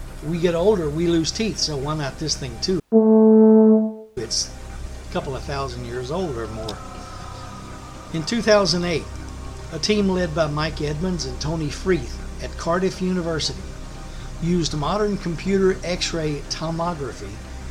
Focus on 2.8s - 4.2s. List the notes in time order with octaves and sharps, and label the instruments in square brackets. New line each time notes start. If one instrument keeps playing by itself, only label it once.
[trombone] A3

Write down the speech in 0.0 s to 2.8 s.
we get older, we lose teeth. So why not this thing too?